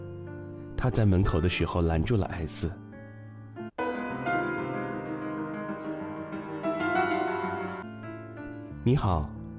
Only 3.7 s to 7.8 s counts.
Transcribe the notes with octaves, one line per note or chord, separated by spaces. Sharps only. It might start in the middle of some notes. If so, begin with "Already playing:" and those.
C#2 B3 B4
G#3
C3
D#3 F4 F5
G#3
C3
G#3
D#3
D#3
G#3
D#3
G#3
G3
D#3
G2
D#3
G3
D#3
G3 E4 E5
G2 F4 F5
G2 F#4 F#5
G2 F4 F5
G2
G2
F#3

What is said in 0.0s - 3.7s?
他在门口的时候拦住了 S。